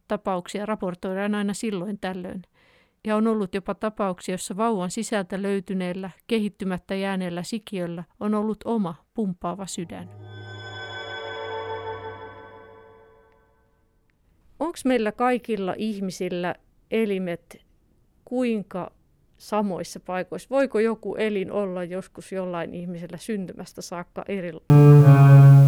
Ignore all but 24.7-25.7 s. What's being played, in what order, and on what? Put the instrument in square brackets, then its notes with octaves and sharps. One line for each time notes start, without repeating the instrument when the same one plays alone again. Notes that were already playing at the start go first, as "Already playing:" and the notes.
Already playing: [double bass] D3
C#3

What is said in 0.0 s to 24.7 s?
tapauksia raportoidaan aina silloin tällöin. Ja on ollut jopa tapauksia, jossa vauvan sisältä löytyneellä, kehittymättä jääneellä sikiöllä on ollut oma pumpaava sydän. onko meillä kaikilla ihmisillä elimet kuinka samoissa paikoissa? Voiko joku elin olla joskus jollain ihmisellä syntymästä saakka eri,